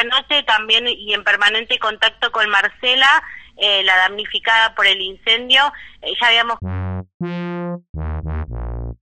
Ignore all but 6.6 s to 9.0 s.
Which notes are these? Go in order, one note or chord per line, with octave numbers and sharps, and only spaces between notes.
F#2
F3
D#2
D#2
A#1